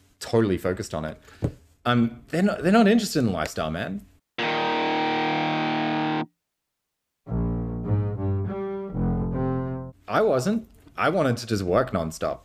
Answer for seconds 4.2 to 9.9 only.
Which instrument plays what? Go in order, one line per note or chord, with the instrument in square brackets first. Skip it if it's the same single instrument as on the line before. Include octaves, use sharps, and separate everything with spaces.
[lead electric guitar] A#2 D#3
[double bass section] A#1
G#2
G2
G3
F1
C3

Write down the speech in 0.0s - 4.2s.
totally focused on it, um, they're not they're not interested in lifestyle, man.